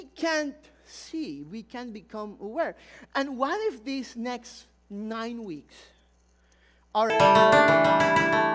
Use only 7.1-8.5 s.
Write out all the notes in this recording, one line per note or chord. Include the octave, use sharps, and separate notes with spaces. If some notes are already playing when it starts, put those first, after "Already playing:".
Already playing: E4 A4
G3
A3
D4
E3
G3
E4
E4
A3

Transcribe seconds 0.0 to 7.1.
can't see, we can't become aware. And what if these next nine weeks are